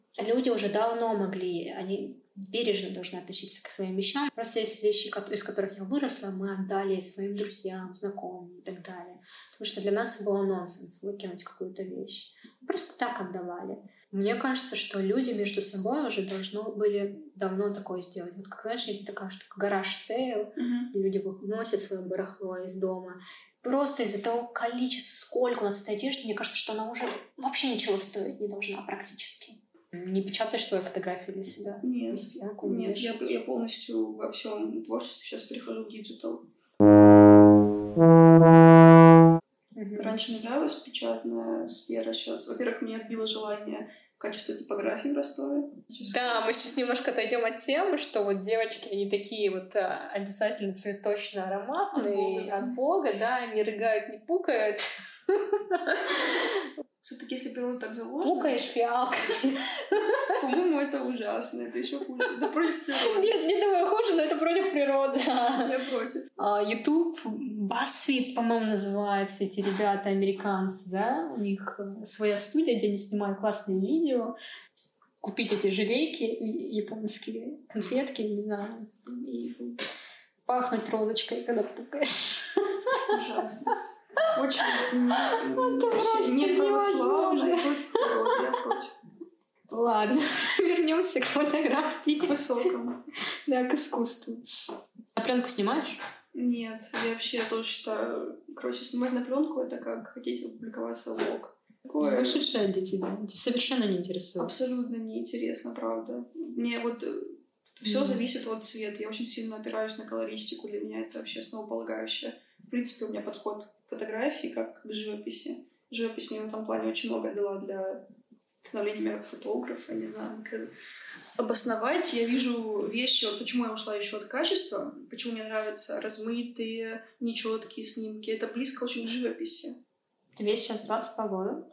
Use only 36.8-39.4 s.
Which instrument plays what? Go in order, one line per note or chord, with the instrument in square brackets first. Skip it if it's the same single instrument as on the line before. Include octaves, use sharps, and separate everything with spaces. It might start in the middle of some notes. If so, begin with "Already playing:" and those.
Already playing: [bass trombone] G#2
E3
E3